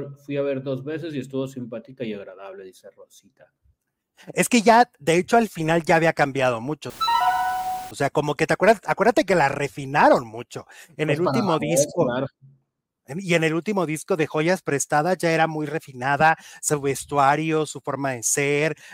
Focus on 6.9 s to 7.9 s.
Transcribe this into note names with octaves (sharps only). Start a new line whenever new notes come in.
E6
A#5
B5
F#5